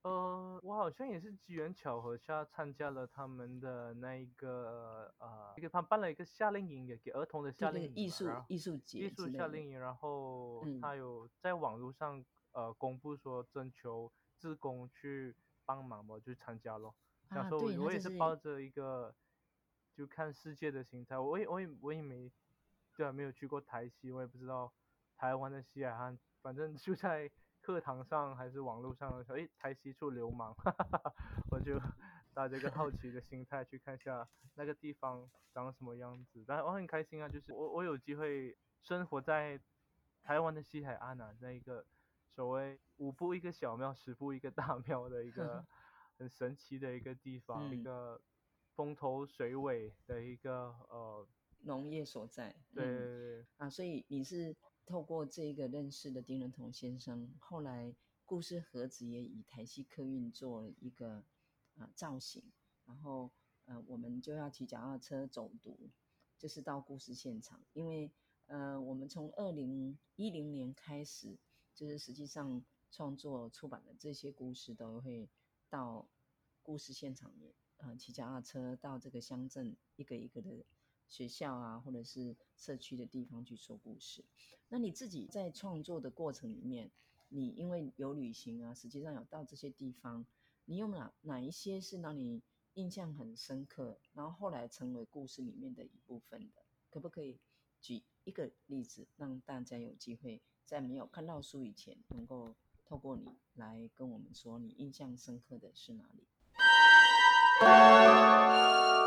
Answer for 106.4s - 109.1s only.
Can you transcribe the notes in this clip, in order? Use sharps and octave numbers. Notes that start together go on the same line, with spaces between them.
A#5 B5 G6
A3 F#4 C5 C#5 A5
D5 D#5
F6